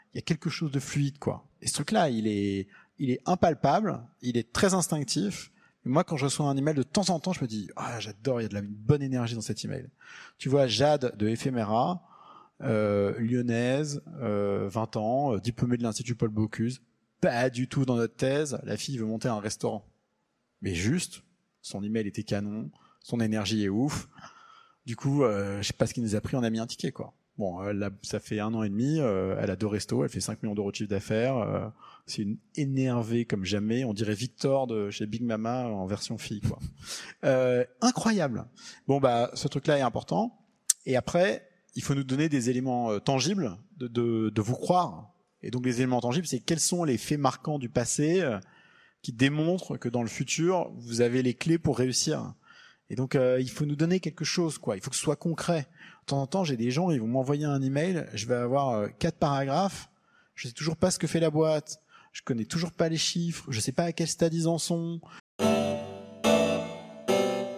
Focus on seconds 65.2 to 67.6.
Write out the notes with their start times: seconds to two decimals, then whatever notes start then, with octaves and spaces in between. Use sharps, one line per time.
65.40 G2 D3 A3 E4
66.24 F#2 E3 A3 D4 F#4
67.08 B2 G3 C4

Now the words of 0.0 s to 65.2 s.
y a quelque chose de fluide, quoi. Et ce truc-là, il est, il est impalpable. Il est très instinctif moi, quand je reçois un email de temps en temps, je me dis ah j'adore, il y a de la bonne énergie dans cet email. Tu vois, Jade de Ephéméra, euh, lyonnaise, euh, 20 ans, euh, diplômée de l'Institut Paul Bocuse, pas du tout dans notre thèse. La fille veut monter un restaurant, mais juste, son email était canon, son énergie est ouf. Du coup, euh, je sais pas ce qui nous a pris, on a mis un ticket quoi. Bon, ça fait un an et demi, euh, elle a deux restos, elle fait 5 millions d'euros de chiffre d'affaires. Euh, c'est une énervée comme jamais. On dirait Victor de chez Big Mama en version fille, quoi. Euh, incroyable. Bon, bah, ce truc-là est important. Et après, il faut nous donner des éléments tangibles de, de, de, vous croire. Et donc, les éléments tangibles, c'est quels sont les faits marquants du passé qui démontrent que dans le futur, vous avez les clés pour réussir. Et donc, il faut nous donner quelque chose, quoi. Il faut que ce soit concret. De temps en temps, j'ai des gens, ils vont m'envoyer un email, je vais avoir euh, quatre paragraphes, je sais toujours pas ce que fait la boîte, je connais toujours pas les chiffres, je sais pas à quel stade ils en sont,